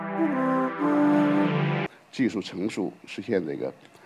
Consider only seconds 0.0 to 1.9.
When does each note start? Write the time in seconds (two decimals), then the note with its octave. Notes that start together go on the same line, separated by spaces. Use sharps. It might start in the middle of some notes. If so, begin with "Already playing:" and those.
Already playing: E3 G3
0.17 E4
0.25 D4
0.32 E3 G3 C4
0.79 D3 F3 D4
1.10 E3 G3
1.42 E3 G3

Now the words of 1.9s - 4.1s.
技术成熟，实现这个